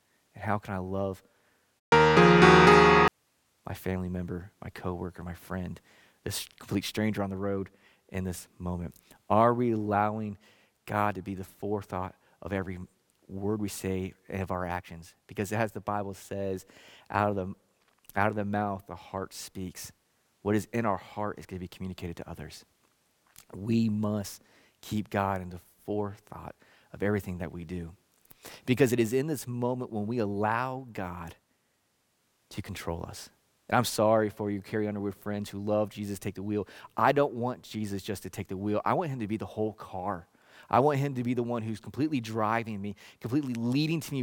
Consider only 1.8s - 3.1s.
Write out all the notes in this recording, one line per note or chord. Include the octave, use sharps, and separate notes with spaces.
D#2 A#4
F3 G#4
D#2 F#4
D#2 G#4